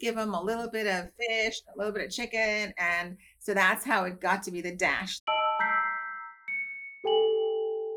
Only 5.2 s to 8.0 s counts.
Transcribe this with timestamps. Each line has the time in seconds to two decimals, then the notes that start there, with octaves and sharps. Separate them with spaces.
5.27 D#5 A5 E6 D7 F#7
5.59 A#5 E6 G6 B6 C7
6.48 C#7
7.04 G4 A4 G5 G#5 F#7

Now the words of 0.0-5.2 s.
give them a little bit of fish, a little bit of chicken. And so that's how it got to be the DASH,